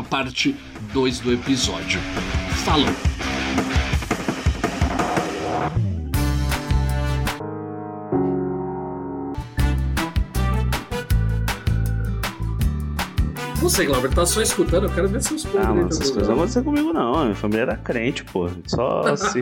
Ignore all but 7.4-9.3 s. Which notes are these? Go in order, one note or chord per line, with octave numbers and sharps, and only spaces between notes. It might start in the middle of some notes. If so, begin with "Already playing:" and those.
Already playing: G#2 D#3 A3
C#2 C#3 F#3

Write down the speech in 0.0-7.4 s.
a parte 2 do episódio. Falou!